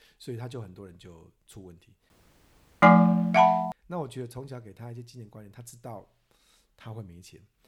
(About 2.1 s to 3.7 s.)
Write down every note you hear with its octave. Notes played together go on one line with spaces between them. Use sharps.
F3 A3 D#4 D5 G#5 D6
E5 F#5 A5 B5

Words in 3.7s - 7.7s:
那我觉得从小给他一些金钱观念，他知道他会没钱。